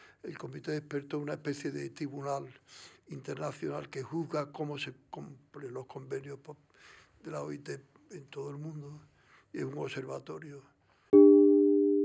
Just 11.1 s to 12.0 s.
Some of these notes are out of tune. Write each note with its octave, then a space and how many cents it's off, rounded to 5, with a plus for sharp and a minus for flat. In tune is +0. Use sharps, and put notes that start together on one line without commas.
D4 +20 G4 +40